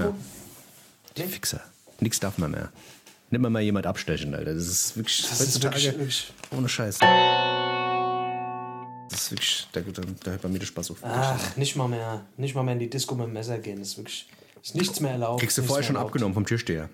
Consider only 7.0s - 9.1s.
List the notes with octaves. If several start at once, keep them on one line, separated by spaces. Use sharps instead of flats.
B2 F#3 C4 F#4 A5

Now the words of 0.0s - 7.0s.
verboten. Die Fixer. Nix darf man mehr. Nimm mal jemand abstechen, Alter. Das ist wirklich. Das ist wirklich- wirklich- ohne Scheiß.